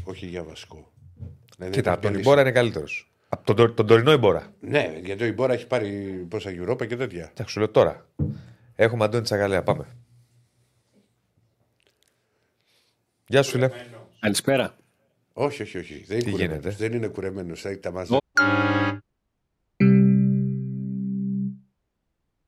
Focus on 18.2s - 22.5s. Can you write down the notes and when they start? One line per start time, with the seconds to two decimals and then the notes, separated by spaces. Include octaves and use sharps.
18.37 G#2 G3 C#4 D4 G#4 F6
19.80 C3 G3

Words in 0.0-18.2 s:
Όχι για βασικό. Δηλαδή, Κοίτα, να από τον επενδύσει. Ιμπόρα είναι καλύτερος. Από τον, τω- τον τωρινό Ιμπόρα. Ναι, γιατί ο Ιμπόρα έχει πάρει πόσα Europa και τέτοια. Εντάξει, σου λέω τώρα. Έχουμε Αντώνη Τσακαλέα. Πάμε. Γεια σου, φίλε. Καλησπέρα. Όχι, όχι, όχι. Δεν είναι Τι κουρεμένος. γίνεται; Δεν είναι κουρεμένος. Τα μαζεύει.